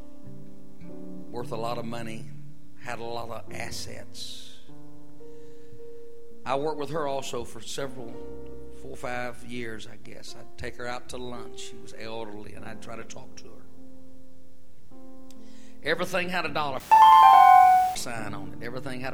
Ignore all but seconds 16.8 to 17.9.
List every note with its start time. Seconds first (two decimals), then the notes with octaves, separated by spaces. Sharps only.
16.91 A5
17.02 C6
17.12 C6
17.23 G5
17.33 F#5